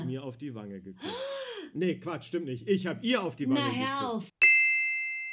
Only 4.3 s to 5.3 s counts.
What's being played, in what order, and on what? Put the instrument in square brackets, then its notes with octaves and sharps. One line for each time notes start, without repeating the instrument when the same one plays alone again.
[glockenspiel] C7 E7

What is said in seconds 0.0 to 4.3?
mir auf die Wange geküsst. Nee, Quatsch, stimmt nicht. Ich habe ihr auf die Na, Wange hör geküsst auf.